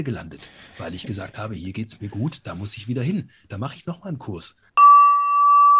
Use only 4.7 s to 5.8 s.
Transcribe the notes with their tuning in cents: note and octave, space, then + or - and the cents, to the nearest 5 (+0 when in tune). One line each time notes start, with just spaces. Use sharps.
D6 -30